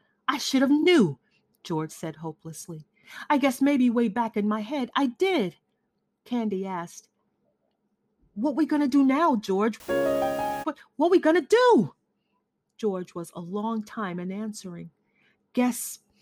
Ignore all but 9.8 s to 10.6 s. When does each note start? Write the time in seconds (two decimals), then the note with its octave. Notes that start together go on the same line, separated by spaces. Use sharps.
9.88 C#3 G#3 C#4 F4 A#4 C#5
10.06 D#5
10.22 G5
10.39 G#5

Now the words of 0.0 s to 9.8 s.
I should have knew, George said hopelessly. I guess maybe way back in my head I did. Candy asked, What we gonna do now, George?